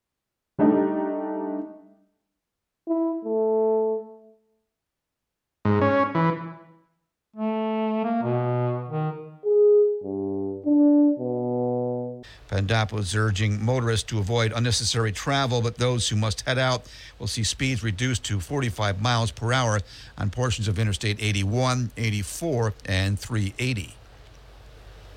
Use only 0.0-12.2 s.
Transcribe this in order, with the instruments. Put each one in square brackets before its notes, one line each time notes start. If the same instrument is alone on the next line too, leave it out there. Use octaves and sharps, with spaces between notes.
[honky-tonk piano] G3 A3 D4 D#4 G4
[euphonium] E4
A3
[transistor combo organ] G#2
C#4
E3
[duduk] A3
A#3
B2
D#3
[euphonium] G#4
G2
D4
B2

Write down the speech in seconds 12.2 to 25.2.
PennDOT was urging motorists to avoid unnecessary travel, but those who must head out will see speeds reduced to 45 miles per hour on portions of Interstate 81, 84, and 380.